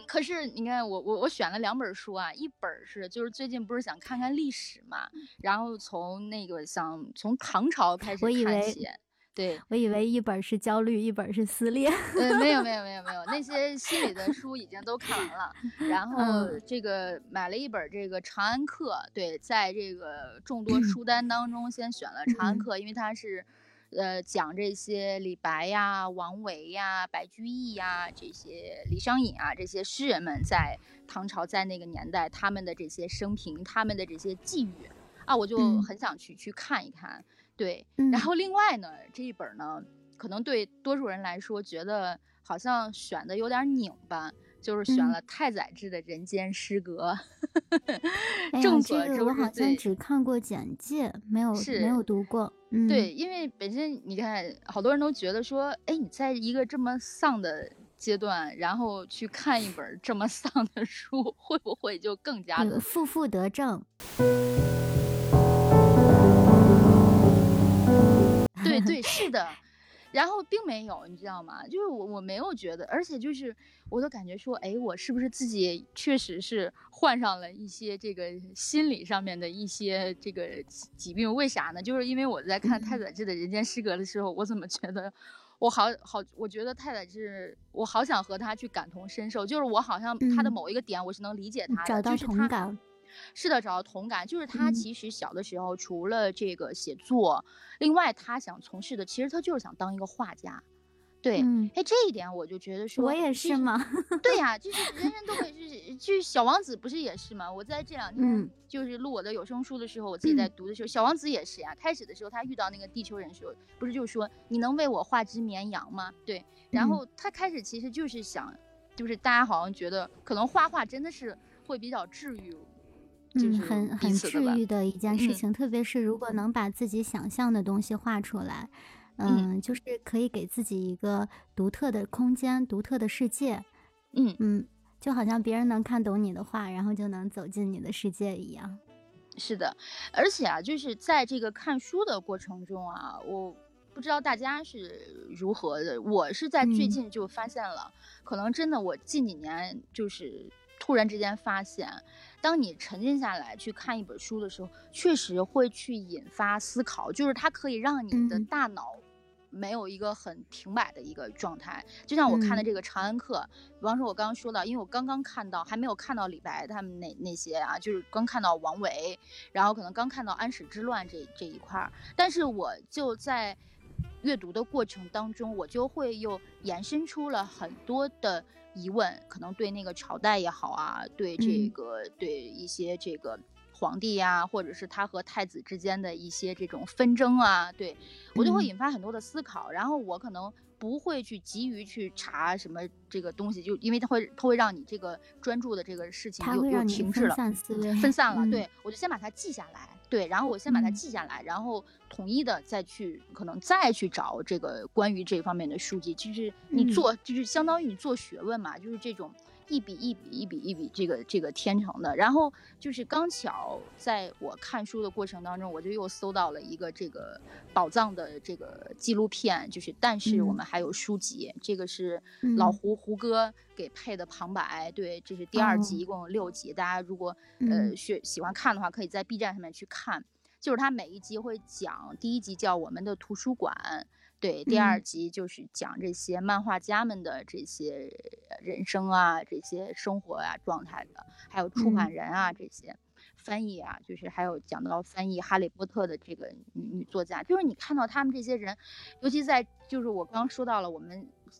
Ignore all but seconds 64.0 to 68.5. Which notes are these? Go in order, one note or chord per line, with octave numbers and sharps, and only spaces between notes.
B2 B4
E1
E1
E1
A1 A4
B3
G2
G3
A1 A3
G3
G2 A3
A1 G3
G2
B3
A1 A3
G3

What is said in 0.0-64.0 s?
可是你看，我我我选了两本书啊，一本是就是最近不是想看看历史嘛，然后从那个想从唐朝开始看起。对我以为一本是焦虑，一本是撕裂。对，没有没有没有没有，那 些心理的书已经都看完了。然后这个买了一本这个《长安客》，对，在这个众多书单当中先选了《长安客》，因为它是，呃，讲这些李白呀、王维呀、白居易呀这些李商隐啊这些诗人们在唐朝在那个年代他们的这些生平，他们的这些际遇啊，我就很想去去看一看。对，然后另外呢，这一本呢，可能对多数人来说觉得好像选的有点拧巴，就是选了太宰治的《人间失格》。众所周知，我好像只看过简介，没有没有读过。嗯，对，因为本身你看，好多人都觉得说，哎，你在一个这么丧的阶段，然后去看一本这么丧的书，会不会就更加的负负得正？